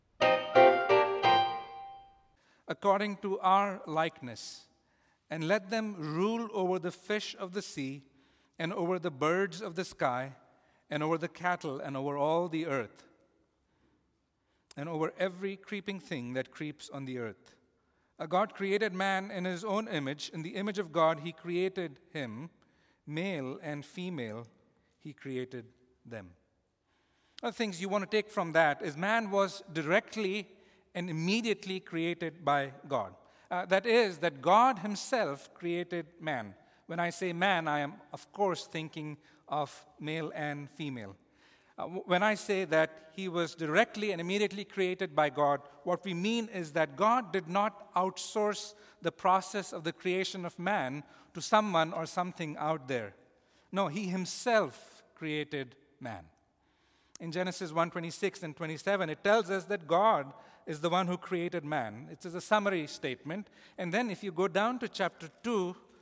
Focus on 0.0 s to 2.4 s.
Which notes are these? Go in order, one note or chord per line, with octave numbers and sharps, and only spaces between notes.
F3 C4 D#4 D#5
F3 A3 C4 G4 F5
A#3 D4 G4 A#4
A2 F3 A#3 F4 G5